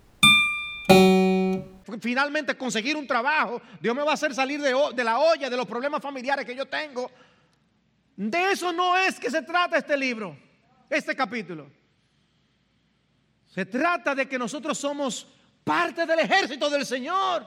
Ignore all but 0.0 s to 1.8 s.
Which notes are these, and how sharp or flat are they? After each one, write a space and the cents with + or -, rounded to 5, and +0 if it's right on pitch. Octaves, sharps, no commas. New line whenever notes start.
D6 +25
F#3 +30